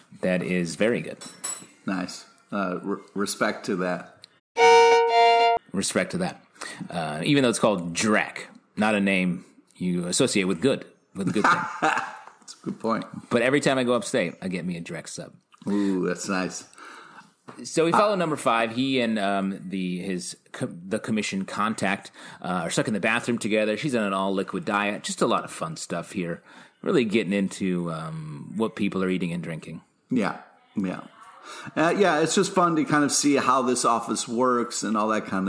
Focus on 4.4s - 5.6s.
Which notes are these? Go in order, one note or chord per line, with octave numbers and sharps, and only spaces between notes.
A#4 F#5
A#4 F5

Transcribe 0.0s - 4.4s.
that is very good. Nice. Uh, re- respect to that.